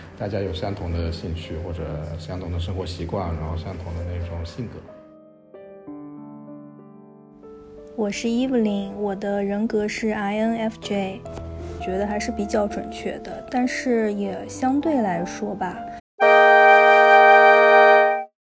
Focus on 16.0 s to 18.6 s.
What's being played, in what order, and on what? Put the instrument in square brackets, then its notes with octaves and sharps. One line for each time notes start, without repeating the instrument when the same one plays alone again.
[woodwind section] A#3 G#4 D#5 G5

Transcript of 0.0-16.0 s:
大家有相同的兴趣或者相同的生活习惯，然后相同的那种性格。我是伊芙琳，我的人格是 INFJ，觉得还是比较准确的，但是也相对来说吧，